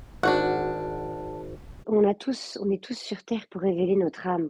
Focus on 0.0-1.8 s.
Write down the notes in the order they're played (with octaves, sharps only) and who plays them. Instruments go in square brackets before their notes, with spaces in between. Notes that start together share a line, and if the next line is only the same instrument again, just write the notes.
[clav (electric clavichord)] G#1 [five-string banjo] D4 F#4 F#5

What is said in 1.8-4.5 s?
on, a tous, on est tous sur Terre pour révéler notre âme,